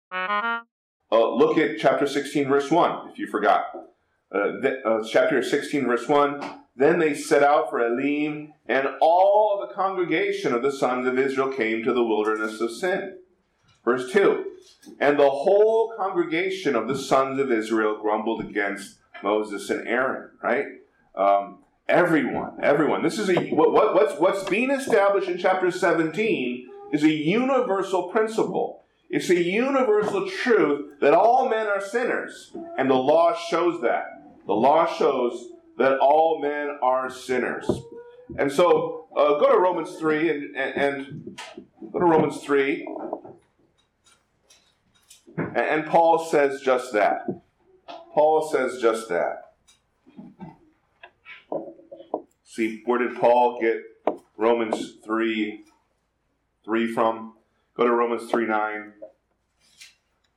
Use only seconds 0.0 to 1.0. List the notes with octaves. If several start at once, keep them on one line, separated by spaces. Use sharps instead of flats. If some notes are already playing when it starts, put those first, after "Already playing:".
F#3
G#3
A#3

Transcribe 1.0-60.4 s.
Uh, look at chapter 16, verse 1, if you forgot. Uh, uh chapter 16, verse 1 then they set out for Elim, and all the congregation of the sons of Israel came to the wilderness of Sin. Verse 2 And the whole congregation of the sons of Israel grumbled against Moses and Aaron, right? Um, everyone, everyone. This is a what, what, what's what's being established in chapter 17 is a universal principle. It's a universal truth that all men are sinners, and the law shows that. The law shows that all men are sinners. And so uh, go to Romans 3 and, and, and, go to Romans 3. And, and Paul says just that. Paul says just that. See, where did Paul get Romans 3 3 from? Go to Romans 3 9.